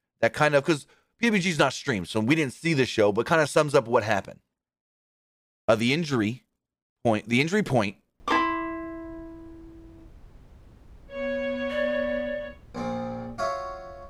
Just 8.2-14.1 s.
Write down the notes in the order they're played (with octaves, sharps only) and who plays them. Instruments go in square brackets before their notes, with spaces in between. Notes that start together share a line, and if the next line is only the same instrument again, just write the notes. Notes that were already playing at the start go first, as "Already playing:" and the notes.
[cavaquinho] E4 A#4 C6 D6
[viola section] B3 C#5
[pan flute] D5
[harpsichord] A#1 A#2 C4
F4 F#4 C#5 E5